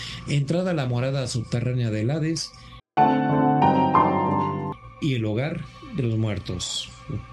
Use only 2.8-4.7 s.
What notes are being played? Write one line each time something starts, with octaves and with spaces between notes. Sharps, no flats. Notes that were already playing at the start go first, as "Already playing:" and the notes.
D3 A3 C4 F#5 A5
D3 A3 C4
G2 F#3 C4 D#4 G5 A#5
G2 F#3 C4 D#4 A5 C6
G2 D3 G3 D4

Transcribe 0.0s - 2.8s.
entrada a la morada subterránea del Hades